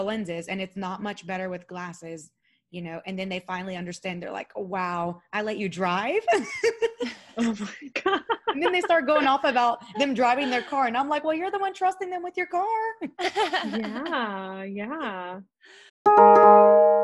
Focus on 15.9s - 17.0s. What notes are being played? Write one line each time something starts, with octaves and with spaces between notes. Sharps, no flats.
G#4
G#3 A#4
G#4
G#3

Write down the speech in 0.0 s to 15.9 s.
lenses, and it's not much better with glasses, you know. And then they finally understand. They're like, oh, wow, I let you drive. oh my God. And then they start going off about them driving their car. And I'm like, well, you're the one trusting them with your car. yeah, yeah.